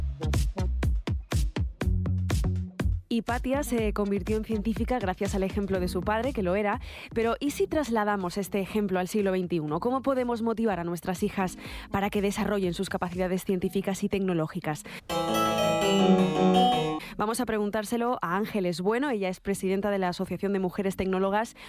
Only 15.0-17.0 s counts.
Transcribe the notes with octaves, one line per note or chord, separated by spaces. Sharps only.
E3 C5
A2
E5
E3
D#5
E3
G3 B4
F#2
D#3
F#2
B3
D#3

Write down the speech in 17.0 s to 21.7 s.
Vamos a preguntárselo a Ángeles Bueno, ella es presidenta de la Asociación de Mujeres Tecnólogas